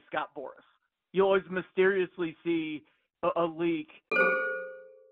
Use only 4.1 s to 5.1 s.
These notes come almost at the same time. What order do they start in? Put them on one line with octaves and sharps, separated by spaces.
A4 C5 G#4